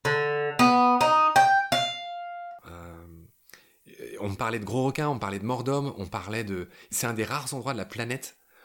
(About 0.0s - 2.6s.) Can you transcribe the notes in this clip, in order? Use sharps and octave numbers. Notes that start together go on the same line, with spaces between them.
D3
B3
D#4
G5
F5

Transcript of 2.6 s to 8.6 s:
Euh, on me parlait de gros requins, on parlait de morts on parlait de... C'est un des rares endroits de la planète